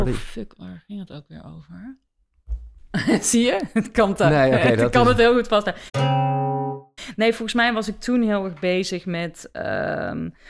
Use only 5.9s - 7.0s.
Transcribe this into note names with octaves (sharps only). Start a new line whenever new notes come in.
C#3 C4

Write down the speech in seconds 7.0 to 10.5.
Nee, volgens mij was ik toen heel erg bezig met ehm,